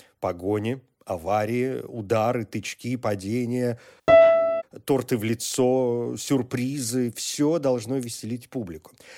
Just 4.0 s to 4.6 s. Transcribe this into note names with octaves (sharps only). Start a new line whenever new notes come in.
E5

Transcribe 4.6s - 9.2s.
торты в лицо, сюрпризы– все должно веселить публику.